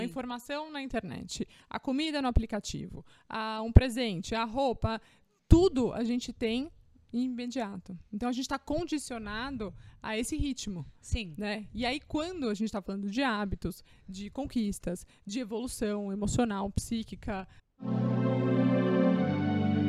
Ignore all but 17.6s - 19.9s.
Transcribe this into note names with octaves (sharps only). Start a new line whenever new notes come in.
B2 F#3 A3 C4
C5
D5
C5
G2 D3 A3 F#5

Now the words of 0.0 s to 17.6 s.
A informação na internet, a comida no aplicativo, a, um presente, a roupa, tudo a gente tem imediato. Então, a gente está condicionado a esse ritmo. Sim. né? E aí, quando a gente está falando de hábitos, de conquistas, de evolução emocional, psíquica,